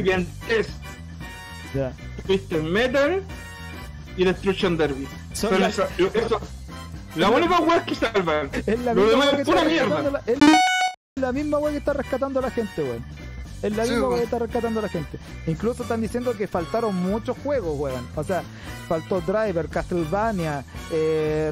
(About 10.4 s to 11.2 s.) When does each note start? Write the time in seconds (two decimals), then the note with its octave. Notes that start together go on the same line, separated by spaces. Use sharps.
10.41 D4
10.47 D#4
10.53 F#5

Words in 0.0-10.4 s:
Tekken 3, Ya. Twisted Metal y Destruction Derby. Son Son la- esa- lo- eso- la única wea que salvan. Es la misma wea que está rescatando la, es